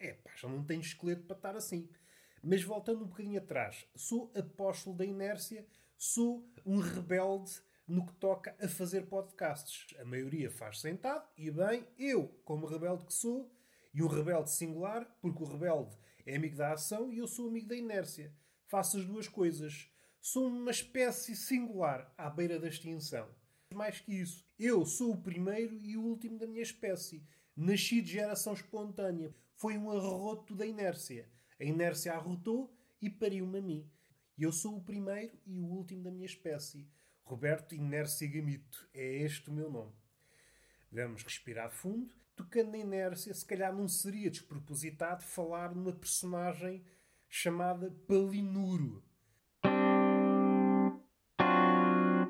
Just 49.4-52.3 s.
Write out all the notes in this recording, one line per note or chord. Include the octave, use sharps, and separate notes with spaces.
G3 C4 D4
F#3 C4 D4 F4 F#4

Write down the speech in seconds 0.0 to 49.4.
É pá, já não tenho esqueleto para estar assim. Mas voltando um bocadinho atrás, sou apóstolo da inércia, sou um rebelde no que toca a fazer podcasts. A maioria faz sentado e bem, eu, como rebelde que sou, e um rebelde singular, porque o rebelde é amigo da ação e eu sou amigo da inércia. Faço as duas coisas. Sou uma espécie singular à beira da extinção. Mais que isso, eu sou o primeiro e o último da minha espécie. Nasci de geração espontânea. Foi um arroto da inércia. A inércia arrotou e pariu-me a mim. Eu sou o primeiro e o último da minha espécie. Roberto Inércia Gamito. É este o meu nome. Vamos respirar fundo tocando na inércia, se calhar não seria despropositado falar numa personagem chamada Palinuro.